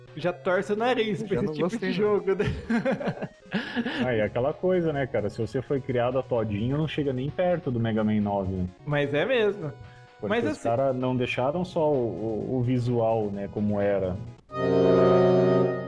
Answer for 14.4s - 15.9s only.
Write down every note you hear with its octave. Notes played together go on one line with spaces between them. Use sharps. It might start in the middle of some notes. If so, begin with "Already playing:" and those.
F#2 C3 D#5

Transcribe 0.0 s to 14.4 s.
já torce o nariz pra esse não tipo gostei, de não. jogo, né? Aí aquela coisa, né, cara? Se você foi criado a todinho, não chega nem perto do Mega Man 9, né? Mas é mesmo. Porque Mas os assim- caras não deixaram só o, o- o visual, né, como era